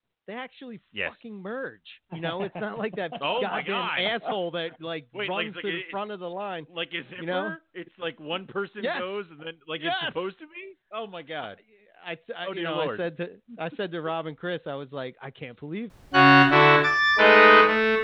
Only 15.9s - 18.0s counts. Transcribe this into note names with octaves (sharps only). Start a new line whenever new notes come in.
C#3 C#4 F#4 F#6
D3 E4 F#4
D6 A6
G#3 A3 D#4 B4
A3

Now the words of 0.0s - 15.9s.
they actually Yes. fucking merge you know it's not like that Oh goddamn God. asshole that like Wait, runs like to the it- front of the line Like a zipper? You know? It's like one person Yes. goes and then like Yes. it's supposed to be? Oh my god. Uh, I, I Oh, you know, Lord. I said to I said to Rob and Chris, I was like, I can't believe